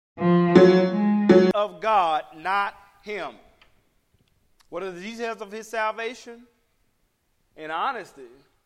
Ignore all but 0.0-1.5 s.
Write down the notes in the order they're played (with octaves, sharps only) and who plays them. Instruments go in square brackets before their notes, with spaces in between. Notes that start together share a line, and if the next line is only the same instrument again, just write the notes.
[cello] F3
[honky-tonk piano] F#3
[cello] G#3
[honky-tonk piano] F#3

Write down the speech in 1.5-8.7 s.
of God, not him. What are the details of his salvation? In honesty,